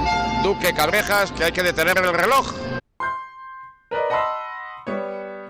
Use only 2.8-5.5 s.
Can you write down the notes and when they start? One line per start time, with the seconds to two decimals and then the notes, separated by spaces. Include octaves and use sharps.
3.00 C6 G6
3.91 A#4 B4 D5 D#5
4.10 D#5 F#5 A5 B5 C6 E6
4.87 G3 B3 C#5